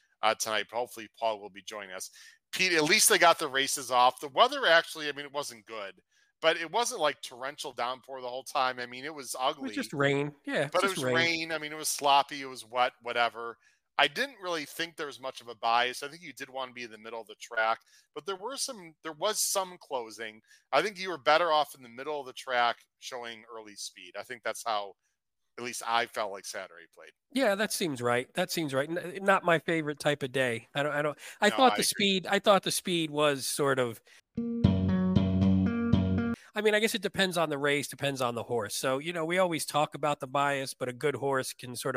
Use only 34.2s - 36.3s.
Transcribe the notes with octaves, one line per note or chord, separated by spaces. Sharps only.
A#3
F#2
F#3
F#2
F#2
A#3
F#2
A#3